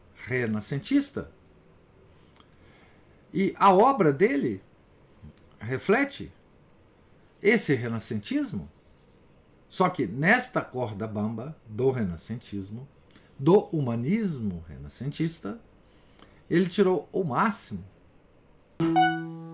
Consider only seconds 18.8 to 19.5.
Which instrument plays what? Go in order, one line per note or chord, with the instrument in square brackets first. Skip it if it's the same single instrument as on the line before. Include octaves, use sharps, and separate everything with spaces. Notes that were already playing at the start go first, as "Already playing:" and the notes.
Already playing: [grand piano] E3
[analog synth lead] F#5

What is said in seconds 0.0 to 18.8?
renascentista. E a obra dele reflete esse renascentismo. Só que nesta corda bamba do renascentismo, do humanismo renascentista, ele tirou o máximo,